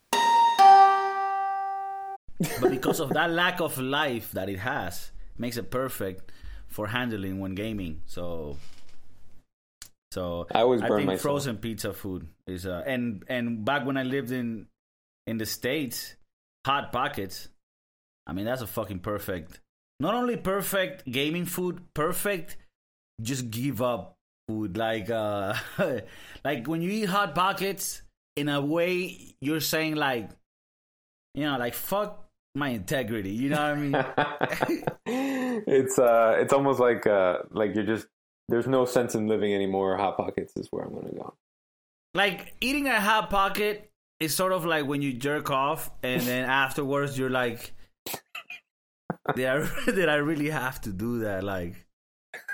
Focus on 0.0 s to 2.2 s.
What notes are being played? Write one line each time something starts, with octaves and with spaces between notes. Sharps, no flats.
A#5
G4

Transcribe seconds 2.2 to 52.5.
But because of that lack of life that it has, makes it perfect for handling when gaming. So so I always I burn think myself. frozen pizza food is uh and and back when I lived in in the states, hot pockets. I mean that's a fucking perfect. Not only perfect gaming food, perfect just give up food like uh like when you eat hot pockets in a way you're saying like you know like fuck my integrity you know what i mean it's uh, it's almost like uh, like you're just there's no sense in living anymore. Hot pockets is where I'm gonna go. like eating a hot pocket is sort of like when you jerk off and then afterwards you're like did I, did I really have to do that like